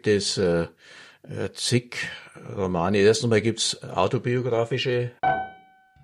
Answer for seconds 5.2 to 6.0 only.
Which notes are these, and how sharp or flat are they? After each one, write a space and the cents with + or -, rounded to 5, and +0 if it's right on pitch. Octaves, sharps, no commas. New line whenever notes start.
F#5 +45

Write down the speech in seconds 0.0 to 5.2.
es äh, äh, zig Romane. Erst einmal gibt's autobiografische